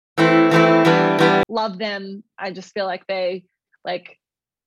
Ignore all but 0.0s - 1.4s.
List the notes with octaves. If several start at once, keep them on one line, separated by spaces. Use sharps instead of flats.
E3 A3 C4 E4
E3 A3 C4 E4
E3 G3 B3 D4
E3 G3 B3 D4